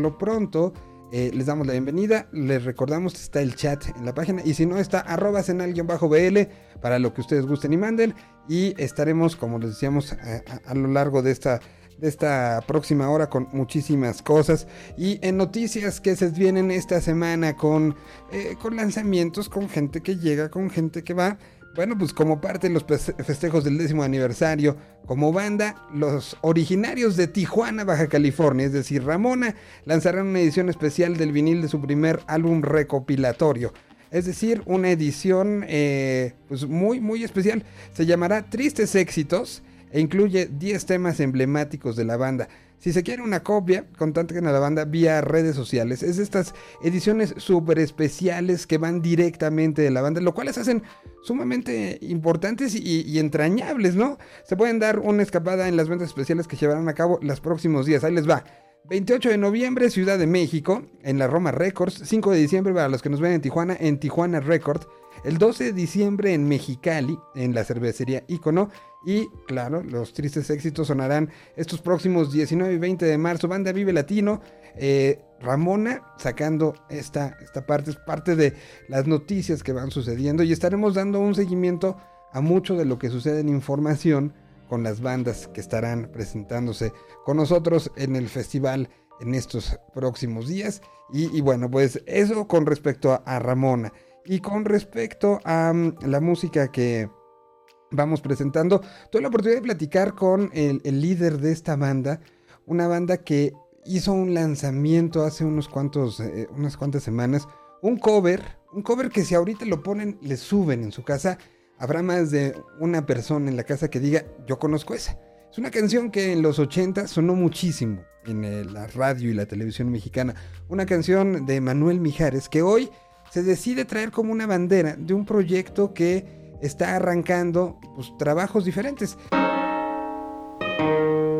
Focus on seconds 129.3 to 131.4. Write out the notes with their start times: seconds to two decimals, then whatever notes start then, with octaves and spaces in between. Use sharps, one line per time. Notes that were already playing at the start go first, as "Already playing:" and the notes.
129.32 C#4 D#4 A4
130.61 D#5
130.79 D#3